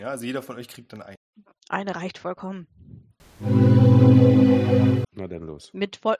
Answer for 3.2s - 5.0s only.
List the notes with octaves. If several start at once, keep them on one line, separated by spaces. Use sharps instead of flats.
G#2 B2 C4 B4